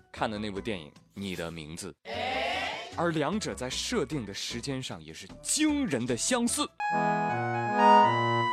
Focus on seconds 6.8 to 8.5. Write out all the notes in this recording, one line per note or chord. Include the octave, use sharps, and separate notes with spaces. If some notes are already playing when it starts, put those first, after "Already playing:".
Already playing: G#5
E3 G#3 B3
A#2 F#5
G#5
G#3 B3
A#5
A#2 B5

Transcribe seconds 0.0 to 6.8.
看的那部电影《你的名字》。而两者在设定的时间上也是惊人的相似。